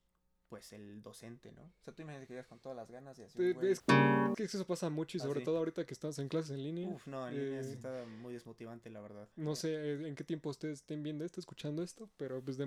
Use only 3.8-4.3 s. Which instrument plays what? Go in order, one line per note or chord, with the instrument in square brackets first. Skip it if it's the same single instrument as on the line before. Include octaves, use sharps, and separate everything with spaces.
[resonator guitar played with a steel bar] C#3 [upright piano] G3 A#3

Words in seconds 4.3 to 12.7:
que eso pasa mucho y sobre Así. todo ahorita que estás en clases en línea. Uf, no, en línea sí eh, está muy desmotivante, la verdad. No sé eh, en qué tiempo ustedes estén viendo esto, escuchando esto, pero pues de